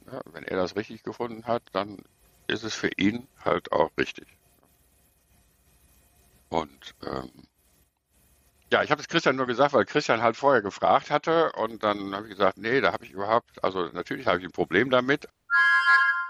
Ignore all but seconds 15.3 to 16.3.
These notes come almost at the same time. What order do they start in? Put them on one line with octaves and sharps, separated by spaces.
F6 G#6 C6 G6